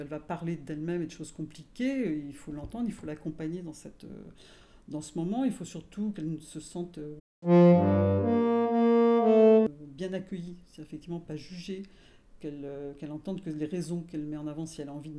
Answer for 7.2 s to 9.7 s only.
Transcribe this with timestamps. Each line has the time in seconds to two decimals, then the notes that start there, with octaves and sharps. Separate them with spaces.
7.45 F3
7.71 G2
8.21 A#3
8.68 A#3
9.21 A3